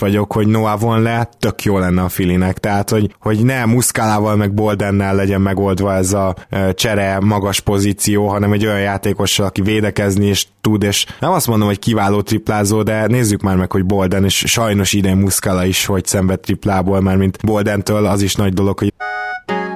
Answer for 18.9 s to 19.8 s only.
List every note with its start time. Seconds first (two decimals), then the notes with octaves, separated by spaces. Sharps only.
19.00 G#4 D#5 F#5
19.49 F#3 G#3 C#4 G#4 G#5